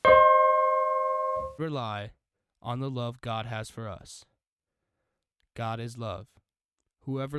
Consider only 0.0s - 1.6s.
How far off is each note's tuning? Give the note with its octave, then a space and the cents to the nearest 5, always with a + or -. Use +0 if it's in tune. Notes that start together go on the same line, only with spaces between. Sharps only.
C5 +5 D#5 -10 C6 +40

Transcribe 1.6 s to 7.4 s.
rely on the love God has for us. God is love. Whoever